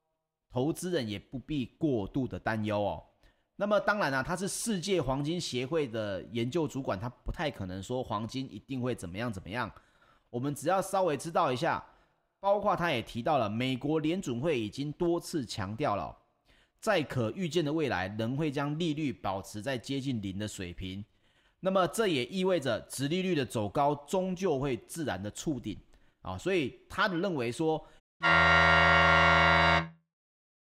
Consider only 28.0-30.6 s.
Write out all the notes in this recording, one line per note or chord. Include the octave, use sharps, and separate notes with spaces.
E2 C#5 F5 A#5 B5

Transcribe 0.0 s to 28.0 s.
投资人也不必过度的担忧哦。那么当然了，他是世界黄金协会的研究主管，他不太可能说黄金一定会怎么样怎么样。我们只要稍微知道一下，包括他也提到了，美国联准会已经多次强调了，在可预见的未来仍会将利率保持在接近零的水平。那么这也意味着，殖利率的走高终究会自然的触顶啊，所以他的认为说，